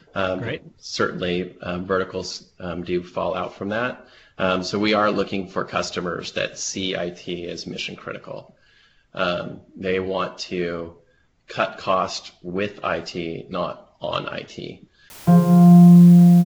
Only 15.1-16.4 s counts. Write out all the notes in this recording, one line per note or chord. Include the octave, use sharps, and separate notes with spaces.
F3